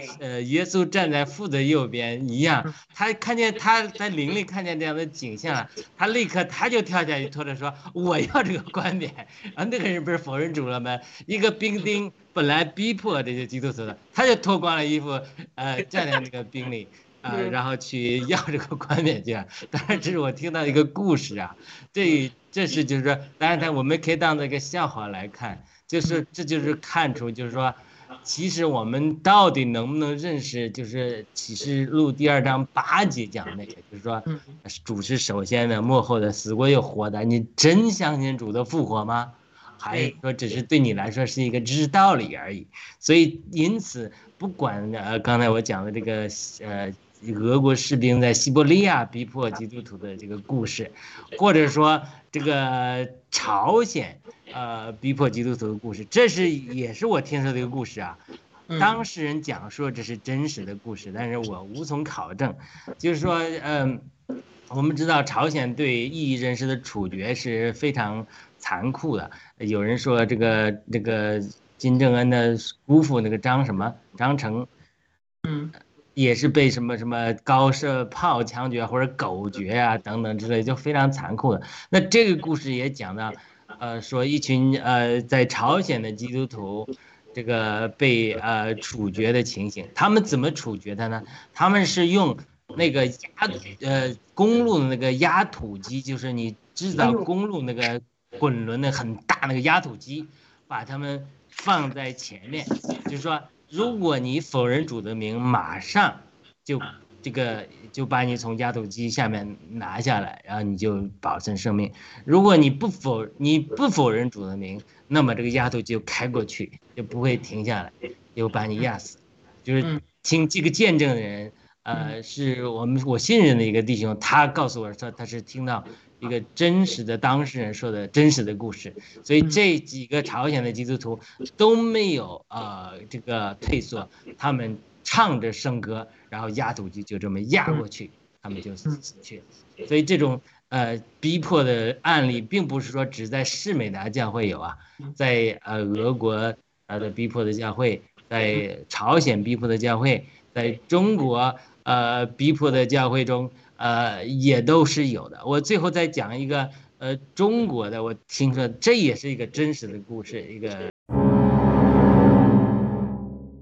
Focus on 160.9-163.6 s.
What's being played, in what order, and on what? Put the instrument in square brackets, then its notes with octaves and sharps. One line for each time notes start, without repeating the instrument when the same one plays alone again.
[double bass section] C#2 A2 C3 G3 G#3